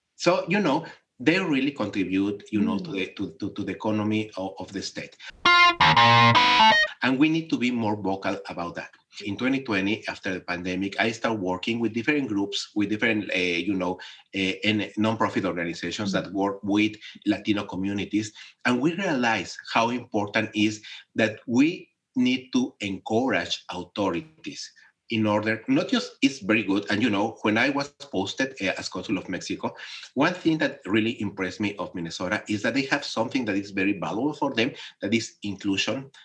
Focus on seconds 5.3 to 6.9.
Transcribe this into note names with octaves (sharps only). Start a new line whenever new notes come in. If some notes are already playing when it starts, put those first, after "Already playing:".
F4
D#2
A#2
D#4 B4
A3
D#5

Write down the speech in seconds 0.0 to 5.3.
So, you know, they really contribute, you know, mm. to, the, to, to, to, the economy of, of, the state.